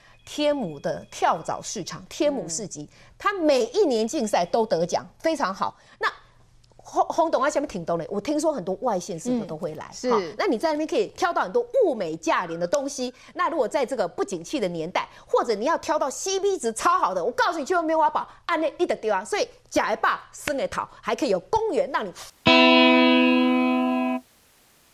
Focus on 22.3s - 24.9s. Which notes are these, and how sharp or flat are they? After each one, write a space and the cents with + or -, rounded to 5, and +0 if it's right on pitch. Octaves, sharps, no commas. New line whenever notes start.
B3 +40 E4 +0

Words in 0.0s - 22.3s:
天母的跳蚤市场，天母市集，它每一年竞赛都得奖，非常好。那。轰轰动啊，下面挺多的。我听说很多外县市的都会来，嗯、是。那你在那边可以挑到很多物美价廉的东西。那如果在这个不景气的年代，或者你要挑到 CP 值超好的，我告诉你，去棉花堡，按那一的丢啊。所以假一霸生一桃，还可以有公园让你